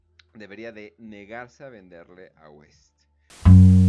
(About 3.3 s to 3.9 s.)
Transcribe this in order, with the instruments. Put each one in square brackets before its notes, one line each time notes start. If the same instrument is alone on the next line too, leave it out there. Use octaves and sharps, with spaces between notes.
[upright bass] F#2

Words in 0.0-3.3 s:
debería de negarse a venderle a West.